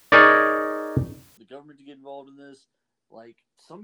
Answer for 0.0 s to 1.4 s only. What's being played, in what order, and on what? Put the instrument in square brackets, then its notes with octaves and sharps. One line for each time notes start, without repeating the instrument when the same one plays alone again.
[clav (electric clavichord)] D#4 G#4 A#4 C#5 D5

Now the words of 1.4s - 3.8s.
the government to get involved in this. Like some